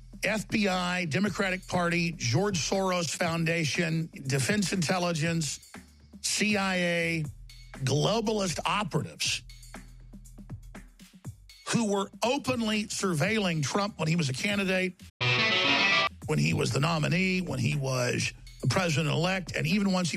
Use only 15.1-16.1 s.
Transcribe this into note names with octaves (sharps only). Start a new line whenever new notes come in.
B2
A3
F#3
C#3 A#3
G3
E4 G4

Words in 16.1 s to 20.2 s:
when he was the nominee, when he was the president elect, and even once he